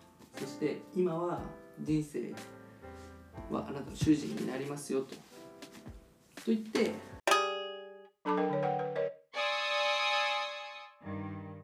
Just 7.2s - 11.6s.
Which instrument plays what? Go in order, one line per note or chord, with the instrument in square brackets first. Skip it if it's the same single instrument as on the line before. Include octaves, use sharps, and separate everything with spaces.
[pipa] G3 G#4
[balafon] F#3 D4 A4 A5 B5 D6
D4 A#4 D#5 G5
D3 C#5
B4 F#5 G5
B4
A#4 C#5 D#5
[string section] D5 G#5 C6 C#6 D#6 E6
G2 D#3